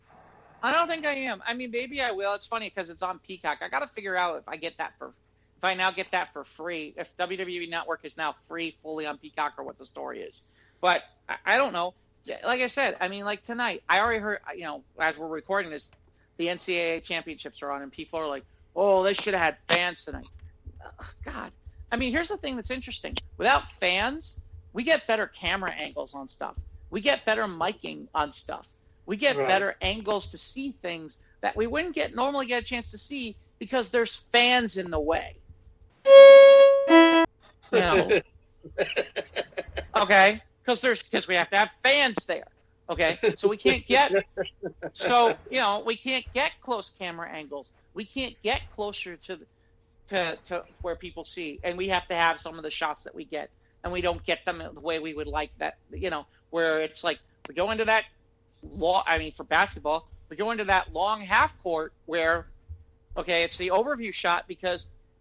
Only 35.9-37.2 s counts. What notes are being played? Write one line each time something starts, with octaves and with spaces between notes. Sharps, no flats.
C#5
E4